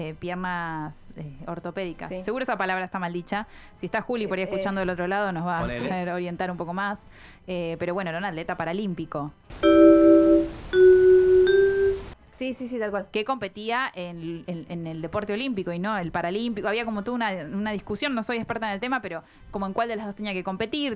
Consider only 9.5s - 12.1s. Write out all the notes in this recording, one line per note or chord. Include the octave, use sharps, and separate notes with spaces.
E4 G4 D5
F#4
G4